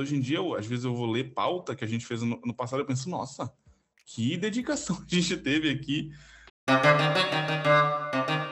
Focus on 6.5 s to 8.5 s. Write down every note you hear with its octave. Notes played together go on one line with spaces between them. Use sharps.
C3
D3
D#3
F#3
D#3
D#3
D3
C3
D#3